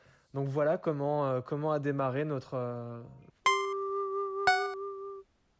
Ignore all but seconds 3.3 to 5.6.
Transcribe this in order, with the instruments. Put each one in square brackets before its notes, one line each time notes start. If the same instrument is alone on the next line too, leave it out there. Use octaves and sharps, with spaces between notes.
[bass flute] G4 [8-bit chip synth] C6
[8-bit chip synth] F#5